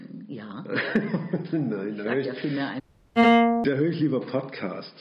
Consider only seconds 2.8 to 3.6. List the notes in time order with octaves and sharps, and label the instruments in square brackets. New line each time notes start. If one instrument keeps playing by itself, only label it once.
[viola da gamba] A#3